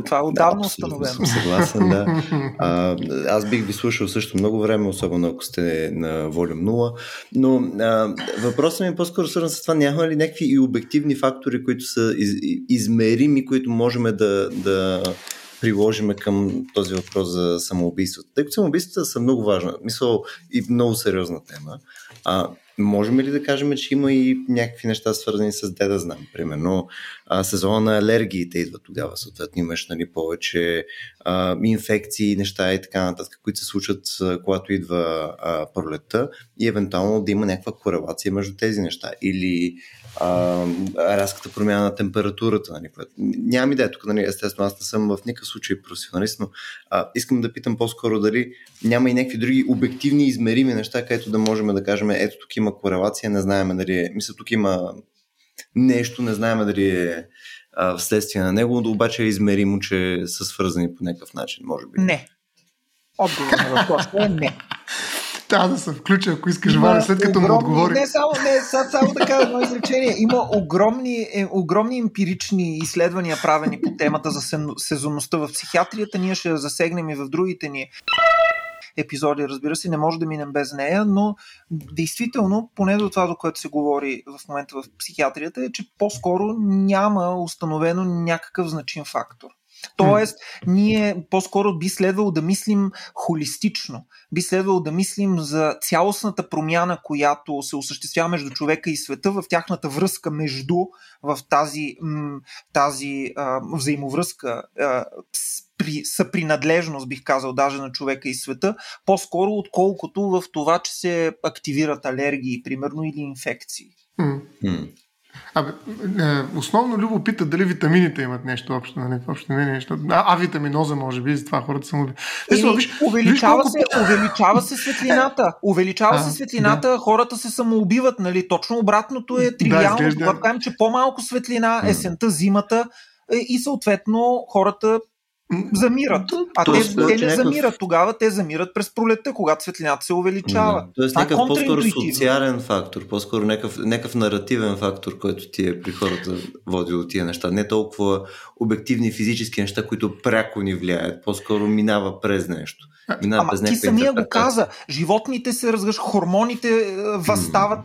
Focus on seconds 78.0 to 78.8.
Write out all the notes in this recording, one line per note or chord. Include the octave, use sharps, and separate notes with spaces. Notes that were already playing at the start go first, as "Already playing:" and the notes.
E6
B5
E5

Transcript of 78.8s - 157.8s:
епизоди, разбира се, не може да минем без нея, но действително, поне до това, до което се говори в момента в психиатрията, е, че по-скоро няма установено някакъв значим фактор. Тоест, ние по-скоро би следвало да мислим холистично. Би следвало да мислим за цялостната промяна, която се осъществява между човека и света, в тяхната връзка между, в тази, тази а, взаимовръзка а, при съпринадлежност, бих казал, даже на човека и света, по-скоро отколкото в това, че се активират алергии, примерно, или инфекции. Mm. Абе, е, основно Любо пита дали витамините имат нещо общо, нали? Общо не нещо. А, а витаминоза, може би, за това хората са му. Или, виж, увеличава, виж се, увеличава се светлината. Увеличава а, се светлината, да. хората се самоубиват, нали? Точно обратното е тривиално. Да, Когато кажем, че по-малко светлина, есента, зимата е, и съответно хората замират. А те, те не някакъв... замират тогава, те замират през пролетта, когато светлината се увеличава. Да. Тоест някакъв е по-скоро социален фактор, по-скоро някакъв, някакъв наративен фактор, който ти е при хората води от тия неща. Не толкова обективни физически неща, които пряко ни влияят, по-скоро минава през нещо. Минава Ама ти самия го каза. Животните се разгъш, хормоните е, възстават, mm.